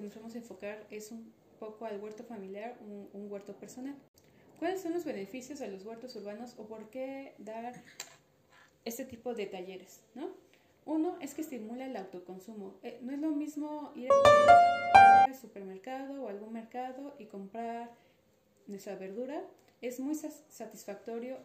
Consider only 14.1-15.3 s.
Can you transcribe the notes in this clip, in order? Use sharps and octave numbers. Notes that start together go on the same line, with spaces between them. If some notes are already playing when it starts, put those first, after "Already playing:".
Already playing: C#5
D5
F5
G5